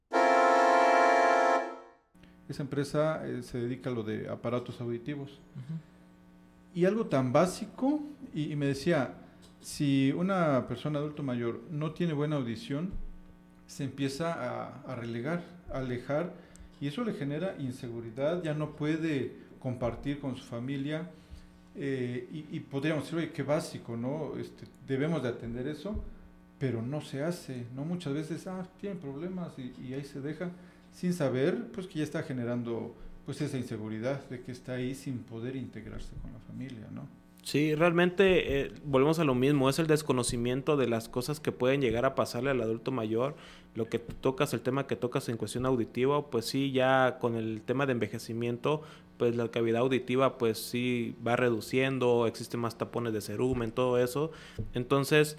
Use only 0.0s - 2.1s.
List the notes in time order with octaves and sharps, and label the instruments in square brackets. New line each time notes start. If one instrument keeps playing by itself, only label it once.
[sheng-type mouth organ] C4 C#4 E4 F4 A4 A#4